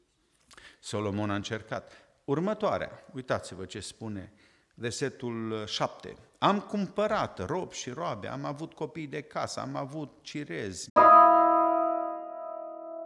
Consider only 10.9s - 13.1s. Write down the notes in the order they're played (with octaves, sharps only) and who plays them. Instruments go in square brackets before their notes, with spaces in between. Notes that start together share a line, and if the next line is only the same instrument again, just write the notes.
[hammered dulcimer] E4 D#5 F5 B5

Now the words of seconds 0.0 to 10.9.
Solomon a încercat. Următoarea, uitați-vă ce spune versetul 7. Am cumpărat rob și roabe, am avut copii de casă, am avut cirezi,